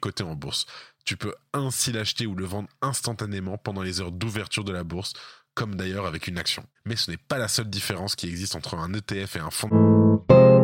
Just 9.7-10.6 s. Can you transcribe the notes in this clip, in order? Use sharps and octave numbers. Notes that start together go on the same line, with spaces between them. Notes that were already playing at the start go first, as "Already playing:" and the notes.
Already playing: G#2 E3 A3
C3 F3 G#3 C5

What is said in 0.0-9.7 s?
coté en bourse. Tu peux ainsi l'acheter ou le vendre instantanément pendant les heures d'ouverture de la bourse, comme d'ailleurs avec une action. Mais ce n'est pas la seule différence qui existe entre un ETF et un fonds